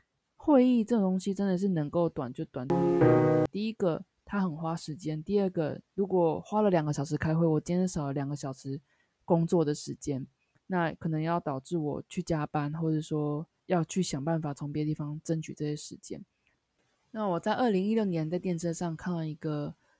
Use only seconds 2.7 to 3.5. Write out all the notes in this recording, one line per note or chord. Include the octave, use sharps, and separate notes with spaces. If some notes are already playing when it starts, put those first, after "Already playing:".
Already playing: C#3 F3
B2 D#3